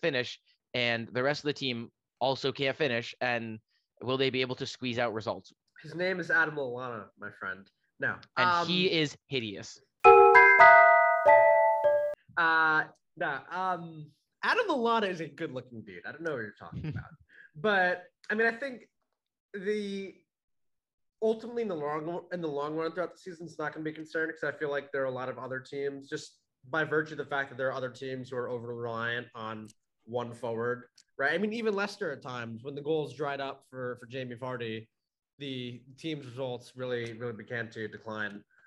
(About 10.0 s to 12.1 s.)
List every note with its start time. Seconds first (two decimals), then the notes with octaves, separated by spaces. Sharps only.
10.04 G4 A#4 F#5 G#5 E6 D#7
10.35 B5 G6 G#6 C7
10.59 E5 F5 A#5 D#6 F#6 B6
11.26 D5 E5 A5 B6
11.84 D5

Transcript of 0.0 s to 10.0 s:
finish and the rest of the team also can't finish. And will they be able to squeeze out results? His name is Adam Lallana, my friend. No, And um, he is hideous.